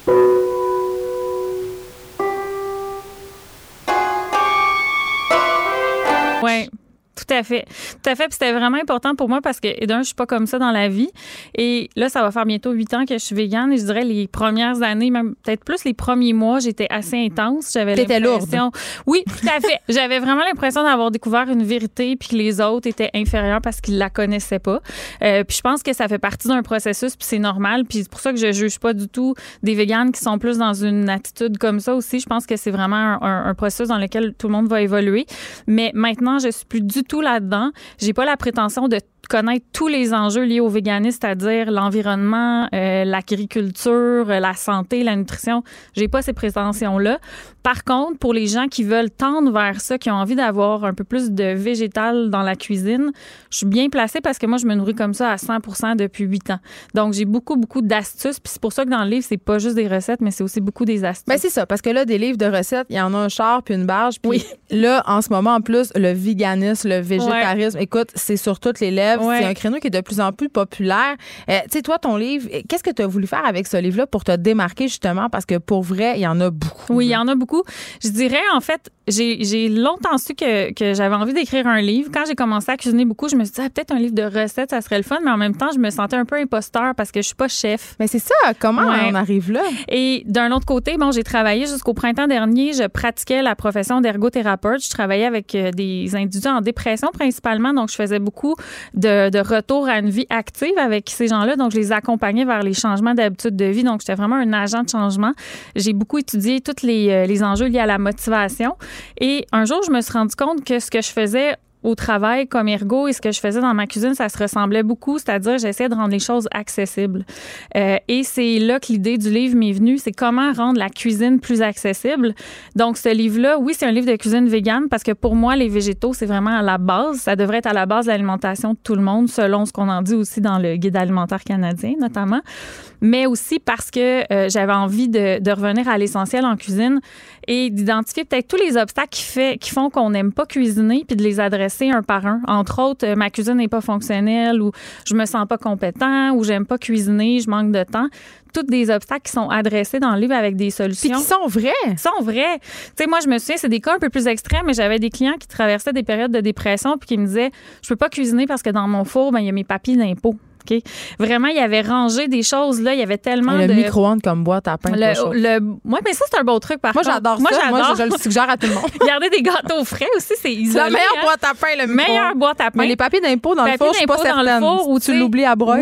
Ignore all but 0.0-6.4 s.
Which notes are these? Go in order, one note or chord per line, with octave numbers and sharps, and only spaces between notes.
F#4 B4
G4
F4 F#4 G#4
G4 G#4 C#6 D6
F4 B4 E5
G4 C5
E3 B3 D4 G5 A5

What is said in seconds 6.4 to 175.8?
Tout à fait. Tout à fait. Puis c'était vraiment important pour moi parce que, d'un, je suis pas comme ça dans la vie. Et là, ça va faire bientôt huit ans que je suis végane. Et je dirais les premières années, même peut-être plus les premiers mois, j'étais assez intense. J'avais T'étais l'impression- Oui, tout à fait. J'avais vraiment l'impression d'avoir découvert une vérité puis que les autres étaient inférieurs parce qu'ils la connaissaient pas. Euh, puis je pense que ça fait partie d'un processus puis c'est normal. Puis c'est pour ça que je juge pas du tout des véganes qui sont plus dans une attitude comme ça aussi. Je pense que c'est vraiment un, un- un processus dans lequel tout le monde va évoluer. Mais maintenant, je suis plus du tout là-dedans. J'ai pas la prétention de connaître tous les enjeux liés au véganisme, c'est-à-dire l'environnement, euh, l'agriculture, euh, la santé, la nutrition. J'ai pas ces prétentions-là. Par contre, pour les gens qui veulent tendre vers ça, qui ont envie d'avoir un peu plus de végétal dans la cuisine, je suis bien placée parce que moi, je me nourris comme ça à 100% depuis 8 ans. Donc, j'ai beaucoup, beaucoup d'astuces. Puis c'est pour ça que dans le livre, c'est pas juste des recettes, mais c'est aussi beaucoup des astuces. Ben c'est ça, parce que là, des livres de recettes, il y en a un char puis une barge. Puis là, en ce moment, en plus, le véganisme, le végétarisme, écoute, c'est sur toutes les lèvres. C'est un créneau qui est de plus en plus populaire. Euh, tu sais, toi, ton livre, qu'est-ce que tu as voulu faire avec ce livre-là pour te démarquer justement? Parce que pour vrai, il y en a beaucoup. Oui, il y en a beaucoup. Je dirais, en fait, j'ai longtemps su que, que j'avais envie d'écrire un livre. Quand j'ai commencé à cuisiner beaucoup, je me suis dit, ah, peut-être un livre de recettes, ça serait le fun, mais en même temps, je me sentais un peu imposteur parce que je suis pas chef. Mais c'est ça, comment on arrive là? Et d'un autre côté, bon, j'ai travaillé jusqu'au printemps dernier, je pratiquais la profession d'ergothérapeute. Je travaillais avec euh, des individus en dépression principalement, donc je faisais beaucoup de, de retour à une vie active avec ces gens-là, donc je les accompagnais vers les changements d'habitude de vie. Donc, j'étais vraiment un agent de changement. J'ai beaucoup étudié tous les, euh, les enjeux liés à la motivation. Et un jour, je me suis rendu compte que ce que je faisais au travail comme ergo et ce que je faisais dans ma cuisine, ça se ressemblait beaucoup, c'est-à-dire j'essayais de rendre les choses accessibles. Euh, et c'est là que l'idée du livre m'est venue, c'est comment rendre la cuisine plus accessible. Donc ce livre-là, oui, c'est un livre de cuisine végane parce que pour moi, les végétaux, c'est vraiment à la base. Ça devrait être à la base de l'alimentation de tout le monde, selon ce qu'on en dit aussi dans le guide alimentaire canadien, notamment. Mais aussi parce que euh, j'avais envie de, de, revenir à l'essentiel en cuisine et d'identifier peut-être tous les obstacles qui, fait, qui font qu'on n'aime pas cuisiner puis de les adresser un par un. Entre autres, euh, ma cuisine n'est pas fonctionnelle ou je me sens pas compétent ou j'aime pas cuisiner, je manque de temps toutes des obstacles qui sont adressés dans le livre avec des solutions. Puis qui sont vrais. Sont vrais. Tu sais, moi, je me souviens, c'est des cas un peu plus extrêmes, mais j'avais des clients qui traversaient des périodes de dépression puis qui me disaient, je peux pas cuisiner parce que dans mon four, ben, il y a mes papiers d'impôts. Vraiment, il y avait rangé des choses là. Il y avait tellement le de. Le micro-ondes comme boîte à pain. Le, le, mais ça, c'est un beau truc, par moi, J'adore moi, j'adore Moi, je, le suggère à tout le monde. Garder des gâteaux frais aussi, c'est isolé. La meilleure hein. boîte à pain, le Meilleure boîte à pain. Mais les papiers d'impôt dans le four, je suis pas certaine. Four, où tu l'oublies à broyer.